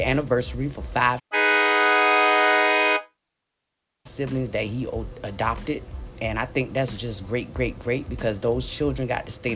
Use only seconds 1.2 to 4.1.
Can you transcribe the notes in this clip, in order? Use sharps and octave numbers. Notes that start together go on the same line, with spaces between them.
D#4 G#4 B4 D#5 F#5